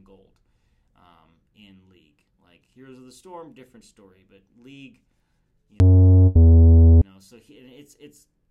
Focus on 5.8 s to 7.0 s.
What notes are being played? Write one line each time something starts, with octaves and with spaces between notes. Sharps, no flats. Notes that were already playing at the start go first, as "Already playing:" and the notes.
Already playing: F#2
E2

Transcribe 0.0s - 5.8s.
gold um, in league. Like Heroes of the Storm, different story, but league, you